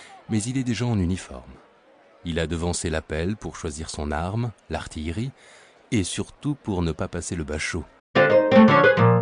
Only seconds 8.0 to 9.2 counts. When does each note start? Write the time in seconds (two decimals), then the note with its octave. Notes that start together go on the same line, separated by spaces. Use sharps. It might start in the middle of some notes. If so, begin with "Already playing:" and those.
8.15 D3 C4 F4
8.29 D#4 C5
8.52 A3 C4
8.68 D3 F3 C#4
8.83 G#4 B4 C5
8.97 A#2 F3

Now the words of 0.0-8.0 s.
mais il est déjà en uniforme. Il a devancé l'appel pour choisir son arme, l'artillerie, et surtout pour ne pas passer le bachot,